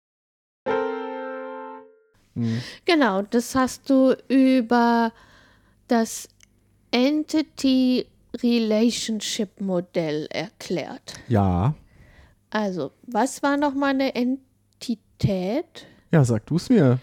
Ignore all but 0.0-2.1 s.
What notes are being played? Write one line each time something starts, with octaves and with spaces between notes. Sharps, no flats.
C4 A4 A#4 C5